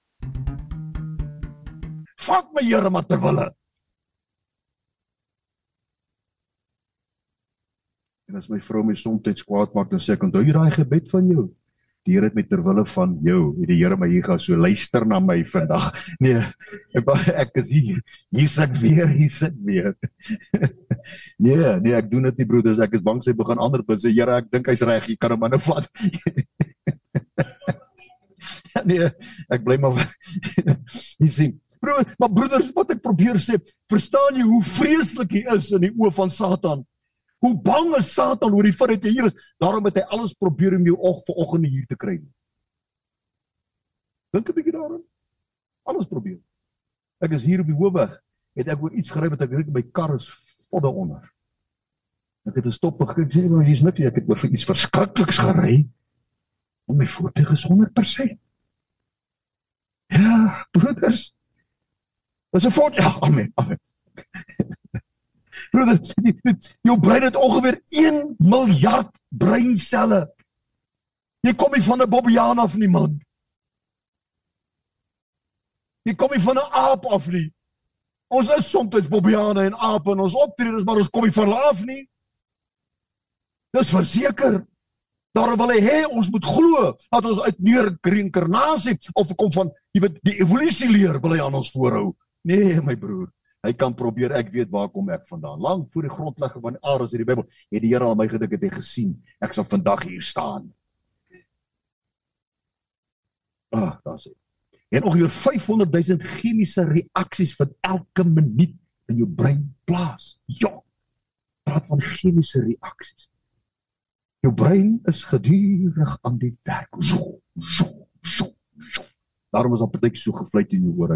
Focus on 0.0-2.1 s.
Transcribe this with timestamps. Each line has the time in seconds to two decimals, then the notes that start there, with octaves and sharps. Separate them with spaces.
0.23 C3
0.35 C3
0.47 C#3
0.59 D3
0.71 D#3
0.95 D#3
1.19 D3
1.43 D3
1.67 D#3
1.83 D#3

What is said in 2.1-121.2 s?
Vat my Here maar ter wille. En as my vrou my soms kwaad maak, dan sê ek, "Onthou jy daai gebed van jou?" Die Here het met ter wille van jou, het die Here my hier gaan so luister na my vandag. Nee, ek ek is hier. Hier sit weer, hier sit weer. nee, nee, ek doen dit nie broeders, ek is bang sy begin ander punt sê, Here, ek dink hy's reg, jy kan hom net vat. nee, ek bly maar Jy sien, broer, maar broeders, wat ek probeer sê, verstaan jy hoe vreeslik hy is in die oë van Satan? Hoe bang is Satan oor die feit dat jy hier is? Daarom het hy alles probeer om jou og vanoggend hier te kry. Dink 'n bietjie daaraan. Alles probeer. Ek is hier op die hoofweg. Het ek oor iets gery wat ek weet my kar is vol daaronder. Ek het 'n stop gekyk sê maar hier's niks ek het oor iets verskrikliks gery. En my voertuig is 100%. Ja, broeders. Dis 'n fout. Ja, amen. Amen. Broeder, jou brein het ongeveer 1 miljard breinselle. Jy kom nie van 'n bobbejaan af nie, man. Jy kom nie van 'n aap af nie. Ons is soms bobbejane en ape en ons optredes, maar ons kom nie van af nie. Dis verseker. Daarom wil hy hê ons moet glo dat ons uit meer reïnkarnasie of kom van, jy weet, die evolusie leer wil hy aan ons voorhou. Nee, my broer. Hy kan probeer ek weet waar kom ek vandaan. Lank voor die grondlegging van die aarde in die Bybel het die Here al my gedink het hy gesien. Ek sal vandag hier staan. Ah, oh, daar sê. En ongeveer 500 000 chemiese reaksies vir elke minuut in jou brein plaas. Ja. Praat van chemiese reaksies. Jou brein is gedurig aan die werk. So, so, so, so. Daarom is op dit so gevlei in jou oor.